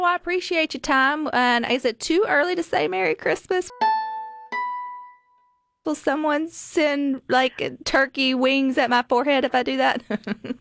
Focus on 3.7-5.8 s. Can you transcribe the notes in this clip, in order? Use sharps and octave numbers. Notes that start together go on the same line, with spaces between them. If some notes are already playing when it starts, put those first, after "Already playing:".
Already playing: B4
A5
B5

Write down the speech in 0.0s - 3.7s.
Well, I appreciate your time. And is it too early to say Merry Christmas?